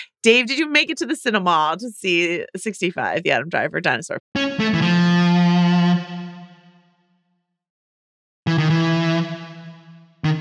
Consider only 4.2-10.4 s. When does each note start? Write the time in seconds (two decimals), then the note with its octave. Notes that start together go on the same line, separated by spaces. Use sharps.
4.36 C#4
4.59 A3
4.74 E3
4.82 F3
8.47 E3
8.58 D#3
8.70 E3
10.25 D#3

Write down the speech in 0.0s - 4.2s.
Dave, did you make it to the cinema to see 65, the Adam Driver dinosaur